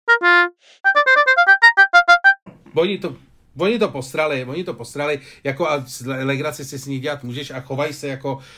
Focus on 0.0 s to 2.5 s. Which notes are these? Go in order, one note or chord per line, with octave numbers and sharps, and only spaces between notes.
A#4
F4
G5
D5
C5
D5
C5
F5
G5
A#5
G5
F5
F5
G5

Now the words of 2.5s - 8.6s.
oni to, Oni to postrali, oni to postrali, jako a legraci si s ní dělat můžeš a chovají se jako,